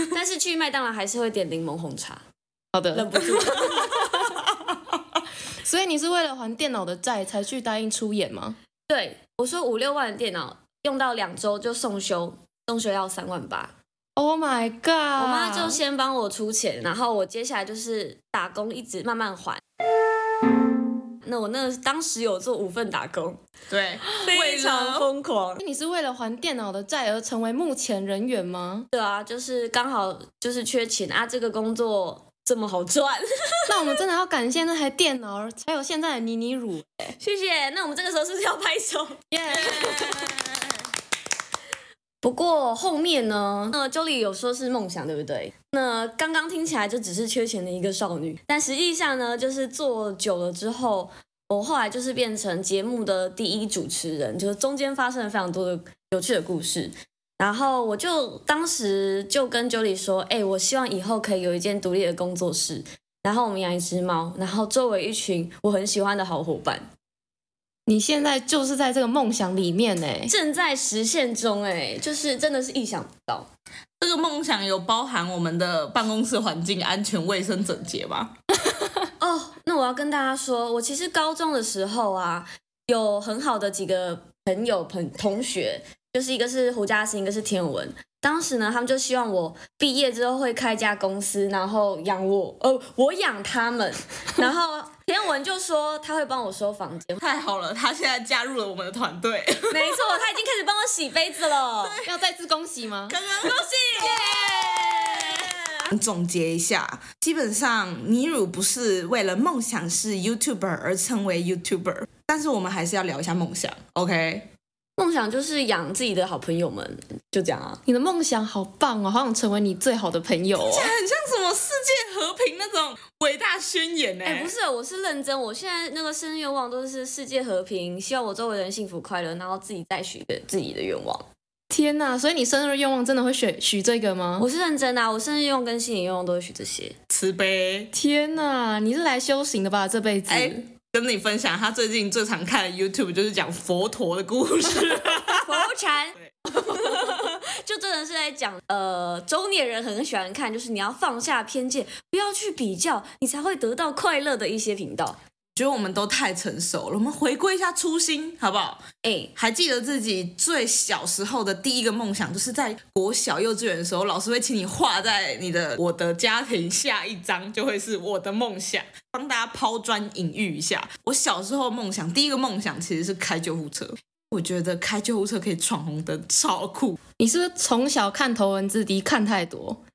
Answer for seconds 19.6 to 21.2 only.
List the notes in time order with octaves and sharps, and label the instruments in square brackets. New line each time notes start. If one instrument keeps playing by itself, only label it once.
[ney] A4 [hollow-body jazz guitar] F5
[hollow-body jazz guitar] A#3 C4 G#4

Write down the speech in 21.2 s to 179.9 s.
那我那当时有做五份打工，对，非常疯狂。你是为了还电脑的债而成为目前人员吗？对啊，就是刚好就是缺钱啊，这个工作这么好赚。那我们真的要感谢那台电脑，才有现在的妮妮乳。谢谢。那我们这个时候是不是要拍手？耶、yeah！不过后面呢？那 Jolie 有说是梦想，对不对？那刚刚听起来就只是缺钱的一个少女，但实际上呢，就是做久了之后，我后来就是变成节目的第一主持人，就是中间发生了非常多的有趣的故事。然后我就当时就跟 Jolie 说：“哎，我希望以后可以有一间独立的工作室，然后我们养一只猫，然后周围一群我很喜欢的好伙伴。”你现在就是在这个梦想里面呢，正在实现中哎，就是真的是意想不到。这个梦想有包含我们的办公室环境安全、卫生、整洁吗？哦，那我要跟大家说，我其实高中的时候啊，有很好的几个朋友朋同学，就是一个是胡嘉欣，一个是天文。当时呢，他们就希望我毕业之后会开一家公司，然后养我，呃，我养他们。然后天文就说他会帮我收房间，太好了，他现在加入了我们的团队。没错，他已经开始帮我洗杯子了。要再次恭喜吗？刚刚恭喜！耶！总结一下，基本上尼乳不是为了梦想是 YouTuber 而成为 YouTuber，但是我们还是要聊一下梦想，OK？梦想就是养自己的好朋友们，就这样啊！你的梦想好棒哦，好想成为你最好的朋友哦，很像什么世界和平那种伟大宣言呢？哎，不是，我是认真。我现在那个生日愿望都是世界和平，希望我周围人幸福快乐，然后自己再许个自己的愿望。天呐！所以你生日愿望真的会许许这个吗？我是认真的啊，我生日愿望跟新年愿望都会许这些。慈悲！天呐！你是来修行的吧？这辈子。哎 跟你分享，他最近最常看的 YouTube 就是讲佛陀的故事，佛禅，就真的是在讲，呃，中年人很喜欢看，就是你要放下偏见，不要去比较，你才会得到快乐的一些频道。觉得我们都太成熟了，我们回归一下初心，好不好？哎，还记得自己最小时候的第一个梦想，就是在国小幼稚园的时候，老师会请你画在你的我的家庭下一张，就会是我的梦想。帮大家抛砖引玉一下，我小时候梦想第一个梦想其实是开救护车，我觉得开救护车可以闯红灯，超酷。你是不是从小看头文字 D 看太多？